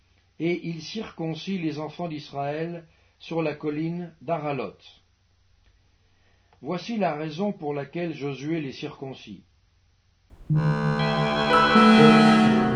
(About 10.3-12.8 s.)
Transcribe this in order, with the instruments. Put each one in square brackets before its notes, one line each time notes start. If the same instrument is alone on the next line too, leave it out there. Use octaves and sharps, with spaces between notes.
[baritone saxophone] D2 [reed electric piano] D#3
[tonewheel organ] E5 G5 G#5
[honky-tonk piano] B4 E6
[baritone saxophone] F#3 [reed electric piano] A3
[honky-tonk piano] D#3
[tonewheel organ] C3 B3 F#4